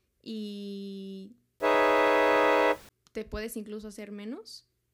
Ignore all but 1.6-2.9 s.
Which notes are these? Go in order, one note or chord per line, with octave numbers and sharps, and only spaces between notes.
D#4 G#4 B4 C#5 E5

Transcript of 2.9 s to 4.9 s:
te puedes incluso hacer menos